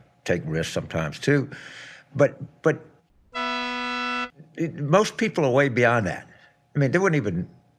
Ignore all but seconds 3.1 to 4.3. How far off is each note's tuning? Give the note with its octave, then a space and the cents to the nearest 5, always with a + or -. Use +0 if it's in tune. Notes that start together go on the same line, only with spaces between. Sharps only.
B3 -5 E5 +20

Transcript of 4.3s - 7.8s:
it, most people are way beyond that. I mean, they wouldn't even.